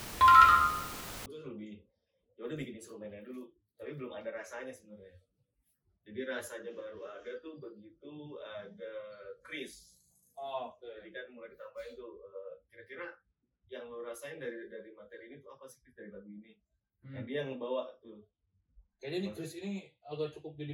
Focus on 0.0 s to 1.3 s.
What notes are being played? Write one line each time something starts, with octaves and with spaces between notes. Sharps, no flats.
C6
F6
E6
F6
D#6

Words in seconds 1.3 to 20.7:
tuh lebih ya udah bikin instrumennya dulu tapi belum ada rasanya sebenarnya jadi rasanya baru ada tuh begitu ada Chris Oke. jadi kan mulai ditambahin tuh eh, kira-kira yang lo rasain dari dari materi ini tuh apa sih dari lagu ini nah Hmm. dia yang ngebawa tuh Kayaknya nih Chris ini agak cukup jadi